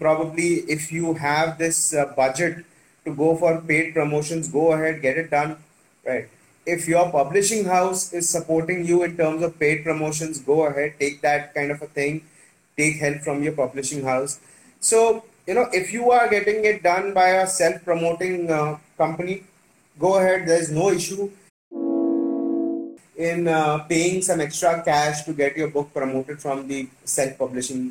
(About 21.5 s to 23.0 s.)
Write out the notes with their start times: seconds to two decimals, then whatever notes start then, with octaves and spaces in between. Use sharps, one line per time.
21.73 A#3 B3 C#4 E4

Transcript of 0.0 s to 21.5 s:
Probably if you have this uh, budget to go for paid promotions go ahead get it done right? If your publishing house is supporting you in terms of paid promotions go ahead take that kind of a thing. Take help from your publishing house. So you know if you are getting it done by a self promoting uh, company go ahead. There's no issue